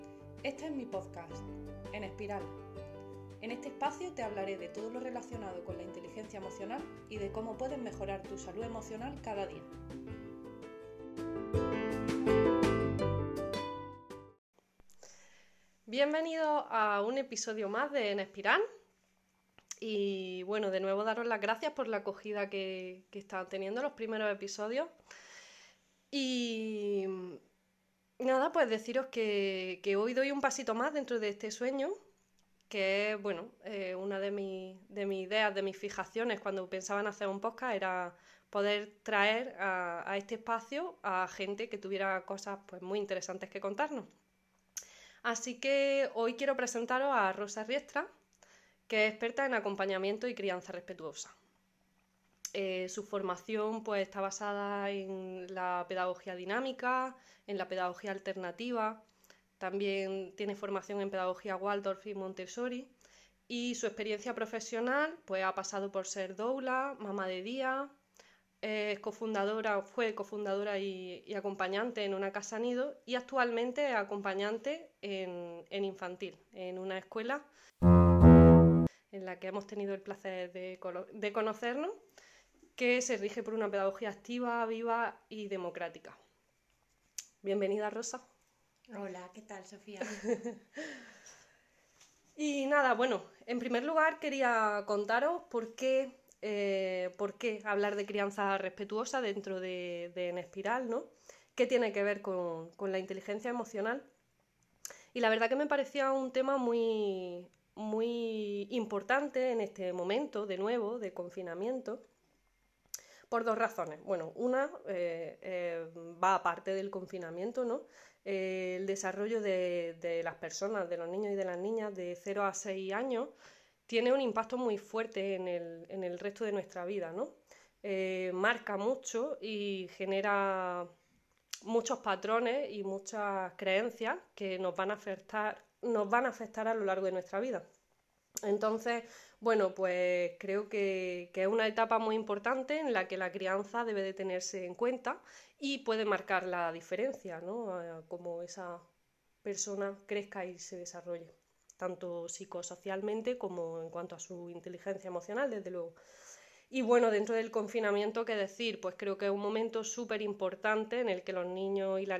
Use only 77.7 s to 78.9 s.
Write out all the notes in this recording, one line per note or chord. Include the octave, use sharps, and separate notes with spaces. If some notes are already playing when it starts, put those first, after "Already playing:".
F2
E2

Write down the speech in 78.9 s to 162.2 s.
en la que hemos tenido el placer de, conocernos, que se rige por una pedagogía activa, viva y democrática. Bienvenida, Rosa. Hola, ¿qué tal, Sofía? y nada, bueno, en primer lugar quería contaros por qué, eh, por qué hablar de crianza respetuosa dentro de, En Espiral, ¿no? ¿Qué tiene que ver con, con la inteligencia emocional? Y la verdad que me parecía un tema muy, muy importante en este momento, de nuevo, de confinamiento, por dos razones. Bueno, una eh, eh, va aparte del confinamiento, ¿no? Eh, el desarrollo de, las personas, de los niños y de las niñas de 0 a 6 años, tiene un impacto muy fuerte en el, en el resto de nuestra vida, ¿no? marca mucho y genera muchos patrones y muchas creencias que nos van a afectar nos van a afectar a lo largo de nuestra vida. Entonces, bueno, pues creo que, es una etapa muy importante en la que la crianza debe de tenerse en cuenta y puede marcar la diferencia, ¿no? Como esa persona crezca y se desarrolle, tanto psicosocialmente como en cuanto a su inteligencia emocional, desde luego. Y bueno, dentro del confinamiento, ¿qué decir? Pues creo que es un momento súper importante en el que los niños y las